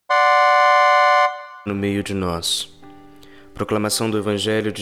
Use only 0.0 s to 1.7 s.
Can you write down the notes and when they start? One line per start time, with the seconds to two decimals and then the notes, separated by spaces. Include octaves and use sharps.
0.10 D5 F#5 C6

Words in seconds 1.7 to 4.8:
no meio de nós. Proclamação do Evangelho de